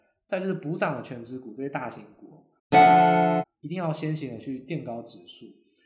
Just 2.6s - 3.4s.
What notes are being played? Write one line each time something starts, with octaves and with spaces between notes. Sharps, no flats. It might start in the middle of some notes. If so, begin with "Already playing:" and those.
D3 F3 E5 F#5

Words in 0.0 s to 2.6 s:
再就是补涨的权值股这些大型股，